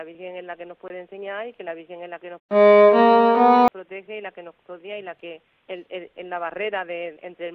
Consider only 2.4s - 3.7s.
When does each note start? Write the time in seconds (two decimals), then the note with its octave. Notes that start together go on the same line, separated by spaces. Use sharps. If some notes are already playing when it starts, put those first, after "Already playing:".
2.52 G#3
2.95 A#3
3.37 B3